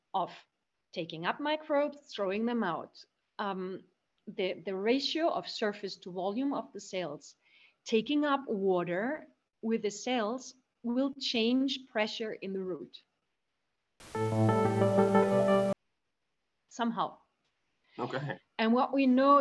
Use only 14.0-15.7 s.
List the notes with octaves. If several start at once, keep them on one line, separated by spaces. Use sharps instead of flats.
A2 A4
A2
G3 A4
A2 G4
G3 D5
G3 A4
G3 A4
B4
B2 D5
E5
G3 D5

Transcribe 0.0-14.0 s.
of taking up microbes, throwing them out, um, the, the ratio of surface to volume of the cells, taking up water with the cells will change pressure in the root